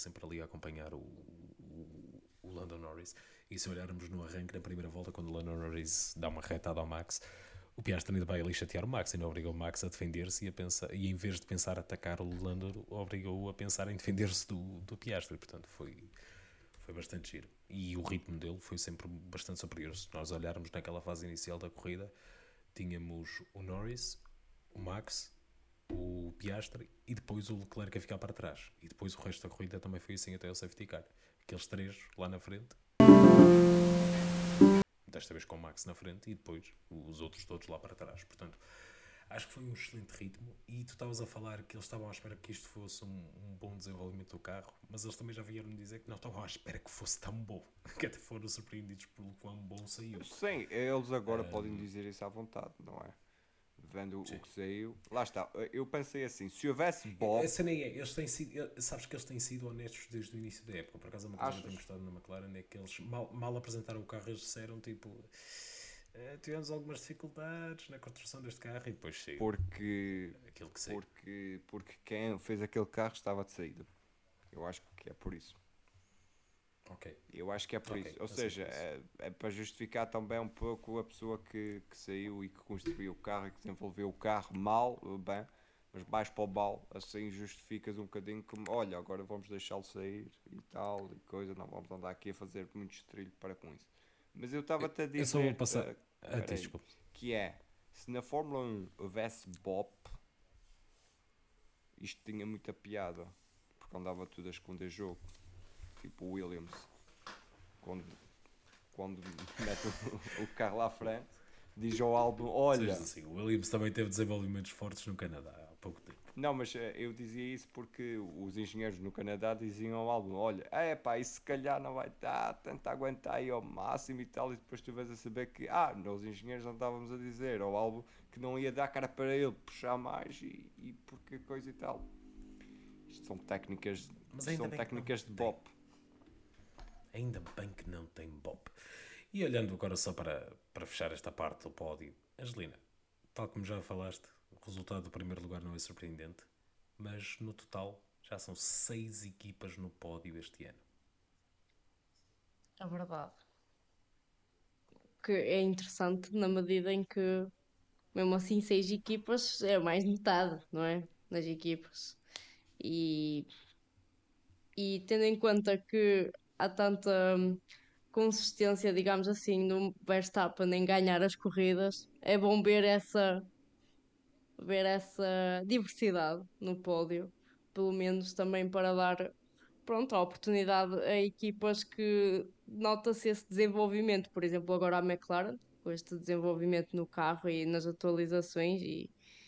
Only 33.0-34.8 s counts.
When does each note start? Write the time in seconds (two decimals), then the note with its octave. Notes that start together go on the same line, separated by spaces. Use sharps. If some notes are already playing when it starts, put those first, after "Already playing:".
Already playing: C3 A3
33.08 G3
33.23 F3
33.39 F3
34.61 G3